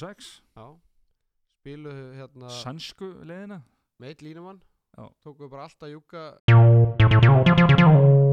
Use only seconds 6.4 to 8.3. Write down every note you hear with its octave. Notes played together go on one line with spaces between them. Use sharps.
A#2
A2
A2
A#2
C#3
C3
F3
F3
C#3
F3
D#3
C#3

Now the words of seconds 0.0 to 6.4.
6 bara, já, spilu hérna sannsku leðina með eitt línumann Já. tóku bara alltaf júka,